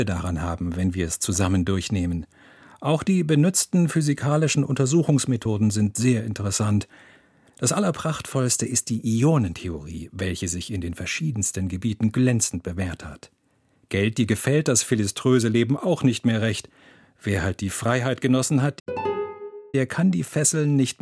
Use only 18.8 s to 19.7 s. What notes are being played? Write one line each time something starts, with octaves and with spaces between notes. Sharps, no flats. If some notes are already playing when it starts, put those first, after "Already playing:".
B4
A5
G#4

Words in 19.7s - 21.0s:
der kann die Fesseln nicht